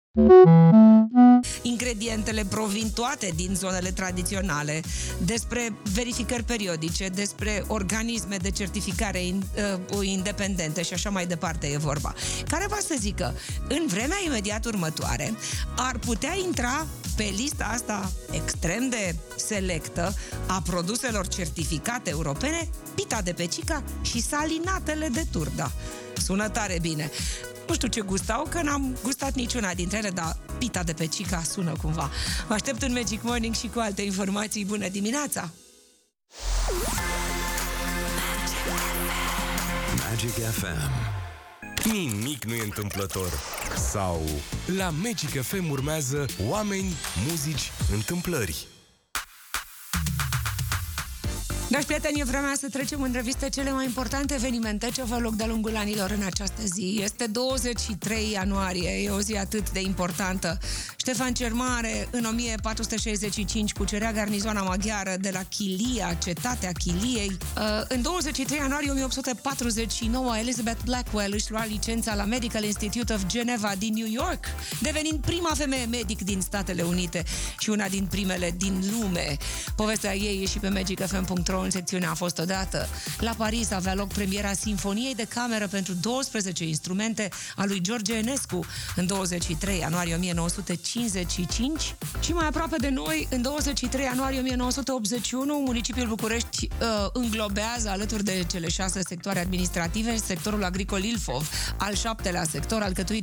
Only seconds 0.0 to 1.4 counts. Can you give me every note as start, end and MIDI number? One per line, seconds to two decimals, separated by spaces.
0.17 0.26 38
0.29 0.45 66
0.45 0.68 52
0.72 1.01 57
1.14 1.36 59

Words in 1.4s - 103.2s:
ingredientele provin toate din zonele tradiționale, despre verificări periodice, despre organisme de certificare uh, independente și așa mai departe e vorba. Care va să zică, în vremea imediat următoare, ar putea intra pe lista asta extrem de selectă a produselor certificate europene, pita de pecica și salinatele de turda. Sună tare bine. Nu știu ce gustau, că n-am gustat niciuna dintre ele, dar pita de pecica sună cumva. Vă aștept în Magic Morning și cu alte informații. Bună dimineața! Magic FM. Nimic nu e întâmplător. Sau la Magic FM urmează oameni, muzici, întâmplări. Dragi prieteni, e vremea să trecem în revistă cele mai importante evenimente ce vă loc de-a lungul anilor în această zi. Este 23 ianuarie, e o zi atât de importantă. Ștefan Cermare, în 1465, cucerea garnizoana maghiară de la Chilia, cetatea Chiliei. Uh, în 23 ianuarie 1849, Elizabeth Blackwell își lua licența la Medical Institute of Geneva din New York, devenind prima femeie medic din Statele Unite și una din primele din lume. Povestea ei e și pe magicfm.ro într-o în secțiunea A fost odată. La Paris avea loc premiera Sinfoniei de cameră pentru 12 instrumente a lui George Enescu în 23 ianuarie 1955 și mai aproape de noi, în 23 ianuarie 1981, municipiul București uh, înglobează alături de cele șase sectoare administrative sectorul agricol Ilfov, al șaptelea sector alcătuit